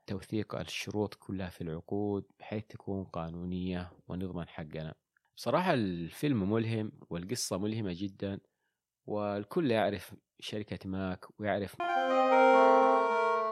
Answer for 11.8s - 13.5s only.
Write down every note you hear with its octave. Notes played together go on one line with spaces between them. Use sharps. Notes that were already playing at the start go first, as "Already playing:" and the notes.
Already playing: F4
G5
C4
D#5
C4
A#4
A3
A3
A3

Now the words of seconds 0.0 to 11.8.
توثيق الشروط كلها في العقود بحيث تكون قانونية ونضمن حقنا. بصراحة الفيلم ملهم والقصة ملهمة جدا والكل يعرف شركة ماك ويعرف